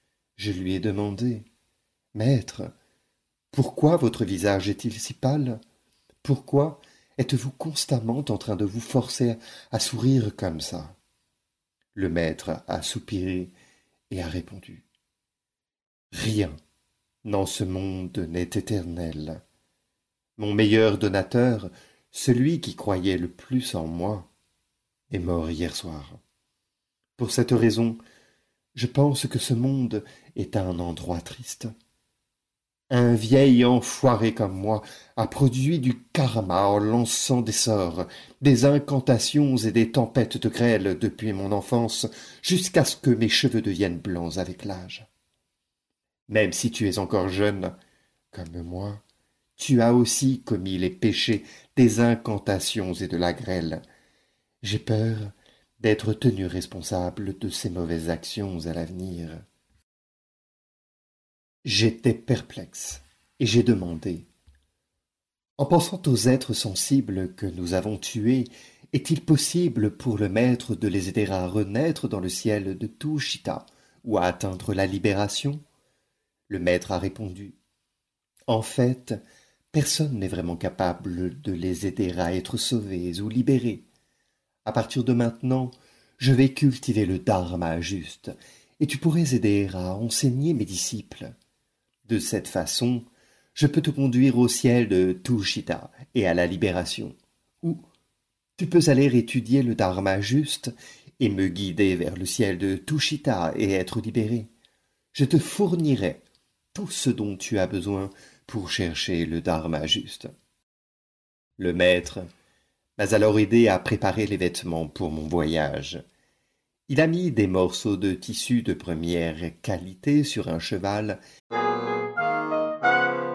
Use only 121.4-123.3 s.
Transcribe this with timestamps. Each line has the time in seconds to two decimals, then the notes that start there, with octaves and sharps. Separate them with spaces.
121.51 A#2 F#3 B3 G#4
121.84 G#4
122.16 G#2 D#3 A#3 F5
122.50 D#5
122.81 C#3 F3 B3 F#5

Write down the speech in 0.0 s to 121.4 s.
Je lui ai demandé Maître, pourquoi votre visage est-il si pâle? Pourquoi êtes-vous constamment en train de vous forcer à sourire comme ça? Le maître a soupiré et a répondu Rien dans ce monde n'est éternel. Mon meilleur donateur, celui qui croyait le plus en moi, est mort hier soir. Pour cette raison, je pense que ce monde est un endroit triste. Un vieil enfoiré comme moi a produit du karma en lançant des sorts, des incantations et des tempêtes de grêle depuis mon enfance jusqu'à ce que mes cheveux deviennent blancs avec l'âge. Même si tu es encore jeune, comme moi, tu as aussi commis les péchés des incantations et de la grêle. J'ai peur d'être tenu responsable de ces mauvaises actions à l'avenir. J'étais perplexe, et j'ai demandé. En pensant aux êtres sensibles que nous avons tués, est-il possible pour le maître de les aider à renaître dans le ciel de Tushita ou à atteindre la libération? Le maître a répondu. En fait, personne n'est vraiment capable de les aider à être sauvés ou libérés. À partir de maintenant, je vais cultiver le dharma juste, et tu pourrais aider à enseigner mes disciples. De cette façon, je peux te conduire au ciel de Tushita et à la libération. Ou tu peux aller étudier le dharma juste et me guider vers le ciel de Tushita et être libéré. Je te fournirai tout ce dont tu as besoin pour chercher le dharma juste. Le maître m'a alors aidé à préparer les vêtements pour mon voyage. Il a mis des morceaux de tissu de première qualité sur un cheval